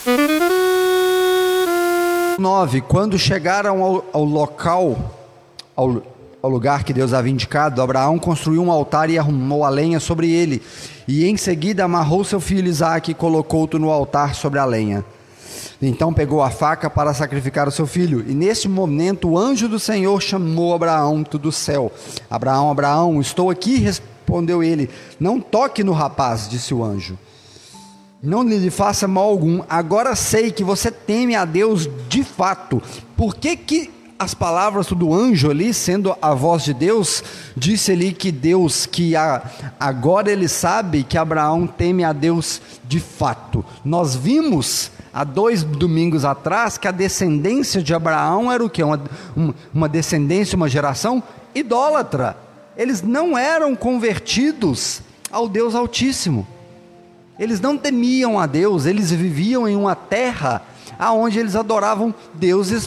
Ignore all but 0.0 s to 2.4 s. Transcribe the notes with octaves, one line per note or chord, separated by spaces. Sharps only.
B3
D4
D#4
F4
F#4
F4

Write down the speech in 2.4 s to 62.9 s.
9: Quando chegaram ao, ao local, ao, ao lugar que Deus havia indicado, Abraão construiu um altar e arrumou a lenha sobre ele. E em seguida amarrou seu filho Isaque e colocou-o no altar sobre a lenha. Então pegou a faca para sacrificar o seu filho. E nesse momento o anjo do Senhor chamou Abraão do céu. Abraão, Abraão, estou aqui, respondeu ele. Não toque no rapaz, disse o anjo. Não lhe faça mal algum. Agora sei que você teme a Deus de fato. Por que que as palavras do anjo ali, sendo a voz de Deus, disse ali que Deus, que a, agora ele sabe que Abraão teme a Deus de fato. Nós vimos há dois domingos atrás que a descendência de Abraão era o que? Uma, uma descendência, uma geração idólatra. Eles não eram convertidos ao Deus Altíssimo. Eles não temiam a Deus, eles viviam em uma terra aonde eles adoravam deuses